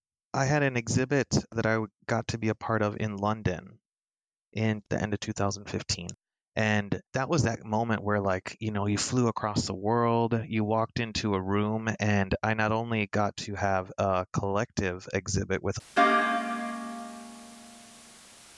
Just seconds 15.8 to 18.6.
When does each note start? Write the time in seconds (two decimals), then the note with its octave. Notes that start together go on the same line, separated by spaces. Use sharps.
15.96 G#3 A#3 C#4 G4 D#5 F5